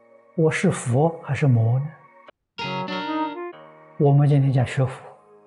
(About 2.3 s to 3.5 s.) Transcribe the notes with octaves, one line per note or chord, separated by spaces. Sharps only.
C#3 F#3 G#4 A#4
F#3 D4 A#4
D#4
F4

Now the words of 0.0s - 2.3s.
我是佛还是魔呢？